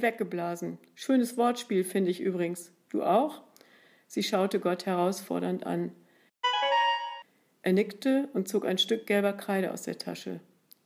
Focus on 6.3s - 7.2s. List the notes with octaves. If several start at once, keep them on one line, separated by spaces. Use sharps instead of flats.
B5
G#5
C#5
A#5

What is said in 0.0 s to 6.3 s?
weggeblasen. Schönes Wortspiel, finde ich übrigens. Du auch? Sie schaute Gott herausfordernd an.